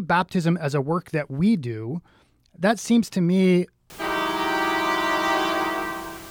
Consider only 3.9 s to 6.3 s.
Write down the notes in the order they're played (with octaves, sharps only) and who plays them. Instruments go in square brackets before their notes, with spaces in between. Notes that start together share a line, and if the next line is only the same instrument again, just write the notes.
[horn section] D#3 F#3 G#3 E4 G4